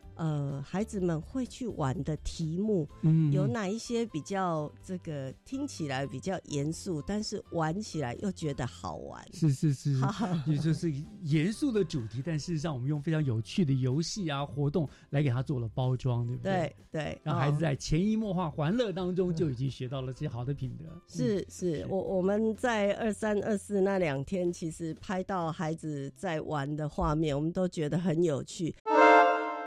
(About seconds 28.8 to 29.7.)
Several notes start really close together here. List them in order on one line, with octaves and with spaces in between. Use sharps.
A4 D#4 D4 C5 F5